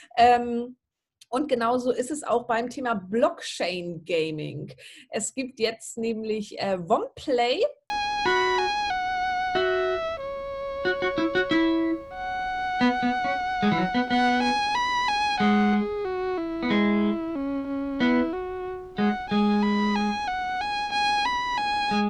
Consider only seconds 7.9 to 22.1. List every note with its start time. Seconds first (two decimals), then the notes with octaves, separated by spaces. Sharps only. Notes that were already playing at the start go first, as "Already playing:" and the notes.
Already playing: G#5
8.26 F#4 B5
8.58 G#5
8.90 F#5
9.55 F#4 E5
10.20 C#5
10.85 F#4
11.02 F#4
11.18 E4
11.35 F#4
11.51 E4
12.15 F#5
12.81 B3
13.03 B3
13.24 C#4
13.63 G#3
13.72 E3
13.78 F#3
13.94 B3
14.10 B3 F#5
14.43 G#5
14.75 B5
15.09 G#5
15.40 G#3 F#5
15.74 G#4
16.05 F#4
16.38 E4
16.63 B3
16.70 G#3 E4
17.35 C#4
17.68 C#4
18.00 B3 E4
18.33 F#4
18.98 G#3 F#5
19.30 G#3 G#5
19.63 B5
19.96 G#5
20.28 F#5
20.61 G#5
20.93 G#5
21.26 B5
21.58 G#5
21.91 G#3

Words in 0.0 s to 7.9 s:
Ähm, und genauso ist es auch beim Thema Blockchain Gaming. Es gibt jetzt nämlich äh, OnePlay,